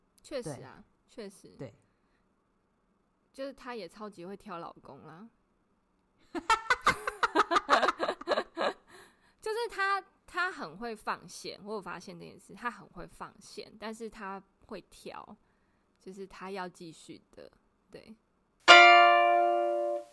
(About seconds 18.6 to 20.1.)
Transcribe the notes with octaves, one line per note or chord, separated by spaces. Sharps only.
F4 D5 F5 B5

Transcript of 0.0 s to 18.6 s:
确实啊，确实。对，就是他也超级会挑老公啦。就是他，他很会放线。我有发现这件事，他很会放线，但是他会挑，就是他要继续的，对。